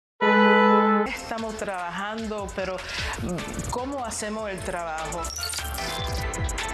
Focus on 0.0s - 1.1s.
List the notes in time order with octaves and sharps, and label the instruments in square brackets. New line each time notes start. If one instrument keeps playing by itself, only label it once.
[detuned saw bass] G#3 [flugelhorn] A4 [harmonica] B4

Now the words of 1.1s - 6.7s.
estamos trabajando, pero mm, cómo hacemos el trabajo.